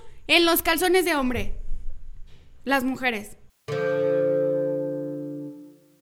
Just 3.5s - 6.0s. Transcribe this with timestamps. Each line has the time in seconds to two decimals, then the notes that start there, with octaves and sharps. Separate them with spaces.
3.68 D3 F3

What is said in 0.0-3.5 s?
en los calzones de hombre. Las mujeres.